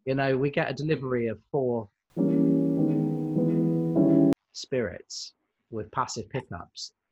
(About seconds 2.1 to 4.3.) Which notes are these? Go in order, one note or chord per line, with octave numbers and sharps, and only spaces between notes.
E3 G3 A#3 C#4
D#3 G#3 B3 D#4
E3 G#3 B3
D#3 G3 C#4 E4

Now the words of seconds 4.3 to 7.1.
spirits with passive pickups,